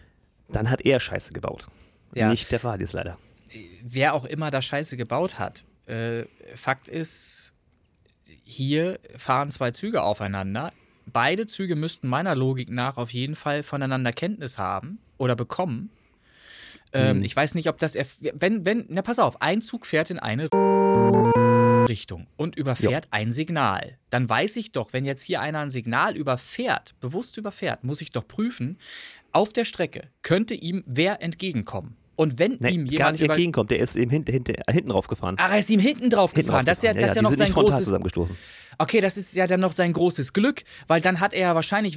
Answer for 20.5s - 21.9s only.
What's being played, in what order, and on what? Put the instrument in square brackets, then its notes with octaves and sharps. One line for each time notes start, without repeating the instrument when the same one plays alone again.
[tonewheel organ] G3 A#4
A#2
A4
A#4
A#2 B4